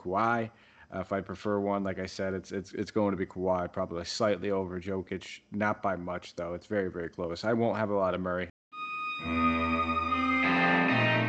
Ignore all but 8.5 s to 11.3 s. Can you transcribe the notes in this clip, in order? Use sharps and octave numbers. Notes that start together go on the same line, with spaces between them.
D#6
E2
C4
F2 G3
A#2 A3 D#4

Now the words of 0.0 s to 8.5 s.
Kawhi. Uh, if I prefer one, like I said, it's it's it's going to be Kawhi, probably slightly over Jokic, not by much though. It's very very close. I won't have a lot of Murray.